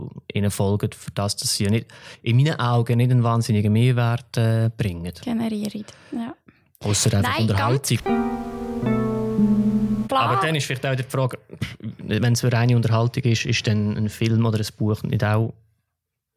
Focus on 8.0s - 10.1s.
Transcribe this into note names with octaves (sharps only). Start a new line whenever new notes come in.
A#3 B3 G4
B2 A3
G#3